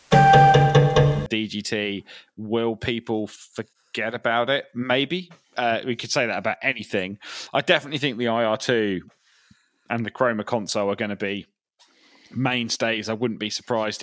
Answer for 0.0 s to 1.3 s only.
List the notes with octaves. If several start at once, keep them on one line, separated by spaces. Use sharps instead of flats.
D3 F#3 G5
B2 D3
B2 D3
B2 D3
B2 D3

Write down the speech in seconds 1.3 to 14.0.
DGT. Will people forget about it? Maybe. Uh, we could say that about anything. I definitely think the IR2 and the Chroma console are going to be mainstays. I wouldn't be surprised